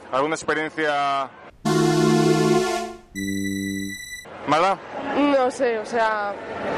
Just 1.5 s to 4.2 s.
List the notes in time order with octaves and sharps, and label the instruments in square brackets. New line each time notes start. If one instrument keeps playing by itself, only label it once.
[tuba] D#3 [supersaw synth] A3 F4 F#4
[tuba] G2 [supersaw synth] B6